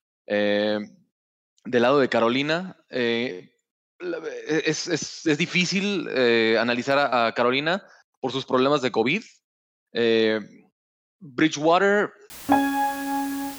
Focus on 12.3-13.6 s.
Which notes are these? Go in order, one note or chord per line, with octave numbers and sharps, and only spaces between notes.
C#4 G#5